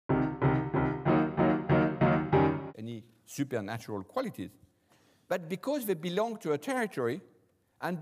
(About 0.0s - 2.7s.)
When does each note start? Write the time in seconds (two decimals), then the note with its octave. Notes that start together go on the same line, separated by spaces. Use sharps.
0.09 C2 C3 D#3
0.42 C2 C3 D#3
0.74 C2 C3 D#3
1.05 D#2 D#3 F#3 A#3 D#4
1.37 D#2 D#3 F#3 A#3 D#4
1.69 D#2 D#3 F#3 A#3 D#4
2.01 D#2 D#3 F#3 A#3 D#4
2.32 F#2 D#3 G3